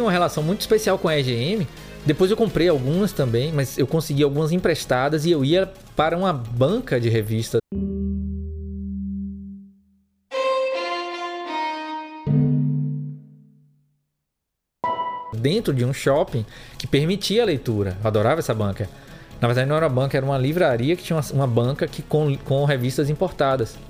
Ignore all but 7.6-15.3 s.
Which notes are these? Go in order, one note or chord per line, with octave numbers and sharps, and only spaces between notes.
D#2 G3
C5
F4
F4
D#4
D3 G#3 A#3 B3
B5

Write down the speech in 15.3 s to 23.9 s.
dentro de um shopping que permitia a leitura. Eu adorava essa banca. Na verdade não era uma banca, era uma livraria que tinha uma, uma banca que com, com revistas importadas.